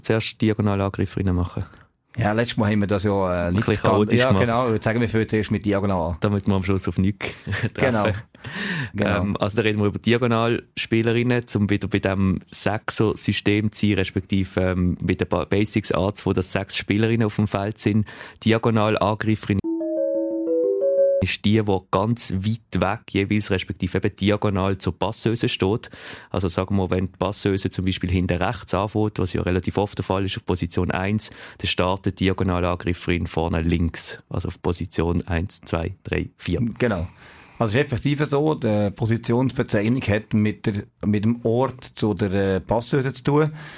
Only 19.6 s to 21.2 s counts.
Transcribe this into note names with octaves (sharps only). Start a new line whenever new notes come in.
E4
D#5
C#5
E4
E4
B4
G4
C#5
C#5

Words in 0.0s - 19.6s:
zuerst Diagonalangriff machen? Ja, letztes Mal haben wir das ja äh, nicht ein bisschen Ja, genau. Jetzt sagen wir für zuerst mit Diagonal an. Damit wir am Schluss auf Nüg treffen. Genau. Genau. Ähm, also da reden wir über Diagonalspielerinnen, um wieder bei dem Sechser-System zu sein, respektive ähm, mit den Basics anzufangen, dass sechs Spielerinnen auf dem Feld sind. Diagonalangreiferin